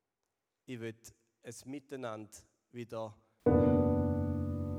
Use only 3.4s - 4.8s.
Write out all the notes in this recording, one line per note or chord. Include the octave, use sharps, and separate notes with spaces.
F#1 E2 B2 B3 D4